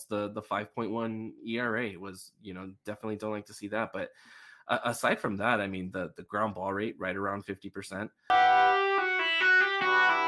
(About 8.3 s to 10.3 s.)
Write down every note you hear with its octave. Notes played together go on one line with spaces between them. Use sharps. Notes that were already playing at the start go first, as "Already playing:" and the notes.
Already playing: E4 G4 B4 F#5
F#4
E4
F#4
G4
G3 D4 F#4 G4 B4 F#5
E4